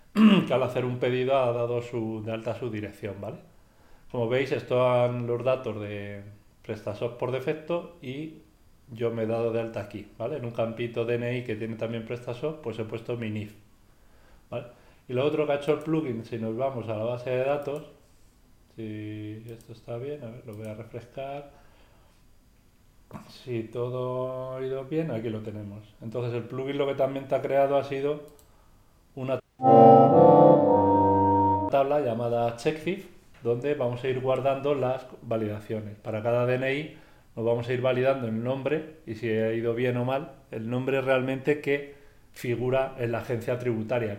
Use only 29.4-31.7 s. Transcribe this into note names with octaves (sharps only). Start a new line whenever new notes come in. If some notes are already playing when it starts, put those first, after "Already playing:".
A#2 C#3 C4
G#2 D3 E3 F3
G2 D#4